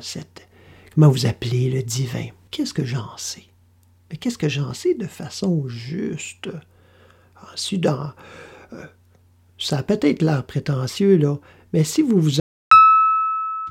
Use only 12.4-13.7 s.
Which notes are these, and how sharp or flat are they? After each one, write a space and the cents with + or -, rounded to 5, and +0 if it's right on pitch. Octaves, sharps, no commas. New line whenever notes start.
E6 -25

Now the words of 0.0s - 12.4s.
cette, comment vous appelez le divin? Qu'est-ce que j'en sais? Mais qu'est-ce que j'en sais de façon juste? Ensuite, euh, ça a peut-être l'air prétentieux, là, mais si vous vous